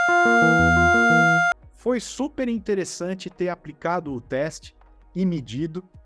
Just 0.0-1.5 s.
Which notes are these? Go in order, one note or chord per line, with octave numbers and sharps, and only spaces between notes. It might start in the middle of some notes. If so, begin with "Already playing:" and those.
Already playing: F5
F4
A#3
E3
E2
F4
A#3
E3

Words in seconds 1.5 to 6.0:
Foi super interessante ter aplicado o teste e medido,